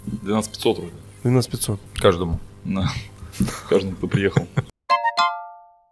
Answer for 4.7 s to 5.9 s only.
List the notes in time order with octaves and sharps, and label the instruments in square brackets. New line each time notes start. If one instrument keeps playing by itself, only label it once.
[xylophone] D5 F5 A#5 [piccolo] C6
[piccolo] A#5
[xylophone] F5 A5 D6 F6 [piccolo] C6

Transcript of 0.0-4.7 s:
12 500 вроде. 12 500. каждому. На каждому, кто приехал.